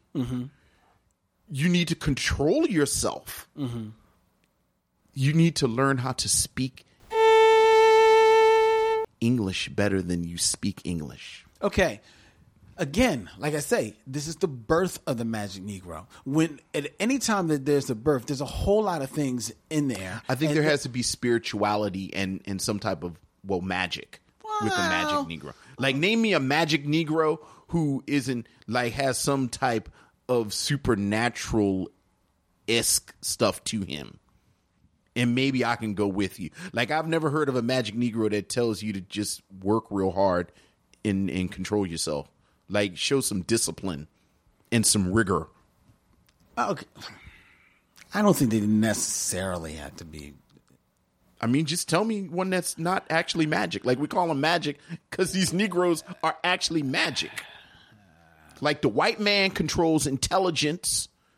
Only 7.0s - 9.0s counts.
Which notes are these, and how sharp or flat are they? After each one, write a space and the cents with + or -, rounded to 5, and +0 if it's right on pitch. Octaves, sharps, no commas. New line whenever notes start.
A4 +15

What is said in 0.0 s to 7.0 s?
Mm-hmm. You need to control yourself. You need to learn how to speak